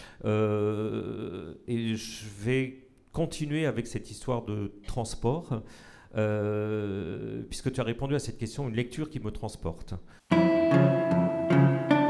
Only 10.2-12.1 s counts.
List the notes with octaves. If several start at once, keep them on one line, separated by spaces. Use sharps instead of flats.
F2 E4
C#3 F3
F2
C#3 F3
D4